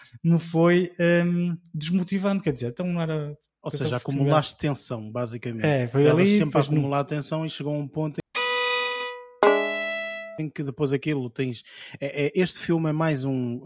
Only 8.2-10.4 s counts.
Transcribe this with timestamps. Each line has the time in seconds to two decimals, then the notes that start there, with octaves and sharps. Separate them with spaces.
8.35 B4 D#6
9.43 G#3 D4 E5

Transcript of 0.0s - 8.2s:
me foi hum, desmotivando. Quer dizer, então não era. Ou seja, acumulaste tensão, basicamente. É, foi Estavas ali, sempre a depois no- acumular tensão e chegou a um ponto